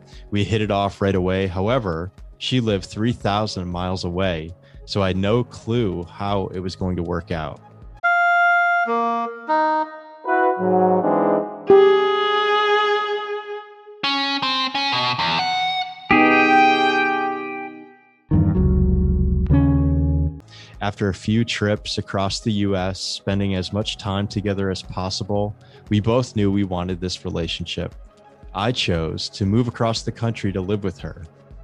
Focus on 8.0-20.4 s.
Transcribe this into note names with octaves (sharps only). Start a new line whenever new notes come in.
F5
A#3
D#4
E4 F#4 B4
G#2 F#3
E3 G#3 C4 D4 D#4
G4 G#4
C#4
C4
C#4
B2
E2
F#5
B3 D#4 G4 G#4 G5
E2 G2 D#3
F1 C#2 F#3
D#2 C#3 B3 C#4